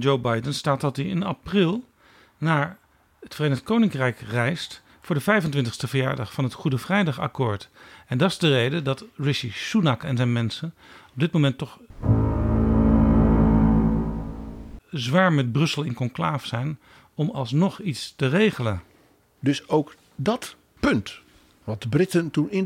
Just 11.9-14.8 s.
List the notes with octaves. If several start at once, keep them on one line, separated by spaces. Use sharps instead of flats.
A1 D#2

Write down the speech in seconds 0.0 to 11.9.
Joe Biden staat dat hij in april naar het Verenigd Koninkrijk reist voor de 25e verjaardag van het Goede Vrijdagakkoord. En dat is de reden dat Rishi Sunak en zijn mensen op dit moment toch